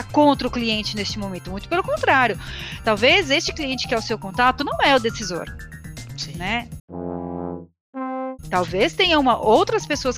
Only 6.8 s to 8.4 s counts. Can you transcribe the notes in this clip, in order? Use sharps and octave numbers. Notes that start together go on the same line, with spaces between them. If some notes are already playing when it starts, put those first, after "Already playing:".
F2 E3
C4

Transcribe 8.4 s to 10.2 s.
Talvez tenha uma, outras pessoas